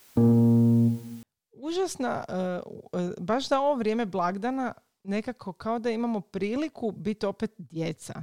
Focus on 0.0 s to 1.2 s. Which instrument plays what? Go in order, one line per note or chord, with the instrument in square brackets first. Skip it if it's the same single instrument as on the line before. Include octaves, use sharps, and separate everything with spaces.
[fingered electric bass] A#2